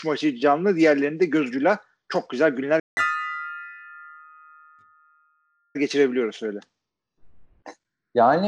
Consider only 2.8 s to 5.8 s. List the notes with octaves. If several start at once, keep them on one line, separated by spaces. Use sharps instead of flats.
D#6 F6 A6 B6